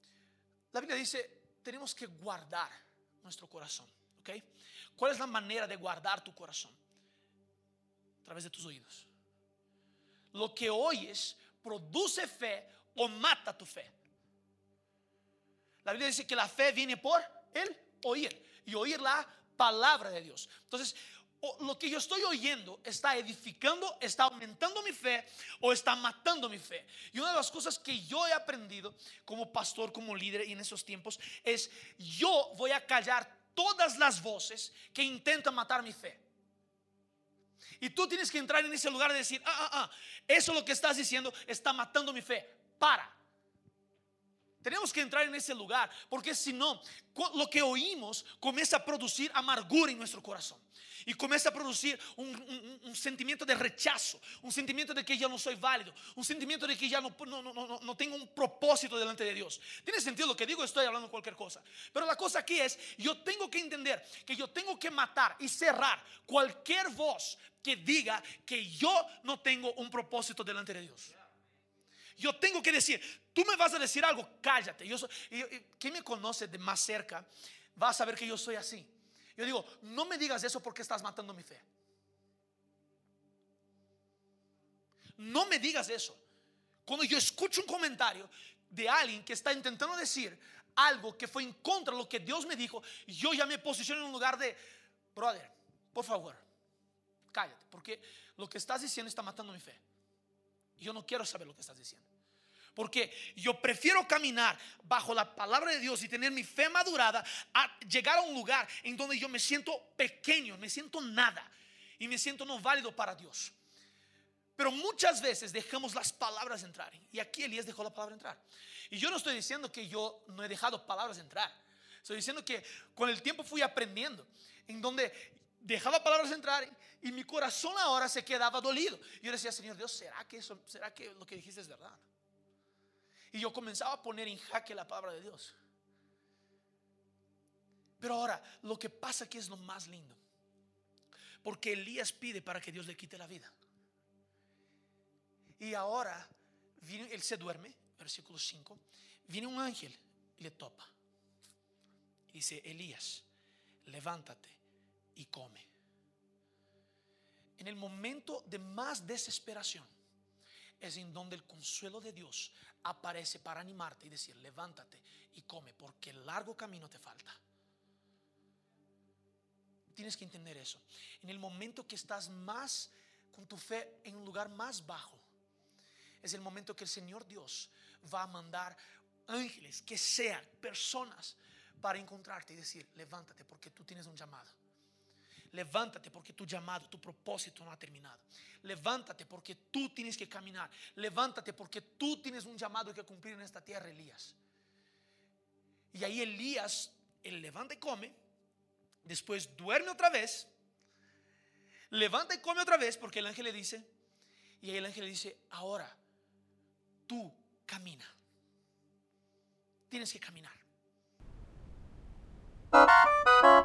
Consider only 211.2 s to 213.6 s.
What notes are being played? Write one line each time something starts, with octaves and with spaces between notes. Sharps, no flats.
C#4 D#4 B4 F5 E6
F5 F#5 A5 A#5 C6 C#6
D5 D6
B4 F#5 B5 D#6
C#4 F4 C#5 E5 B5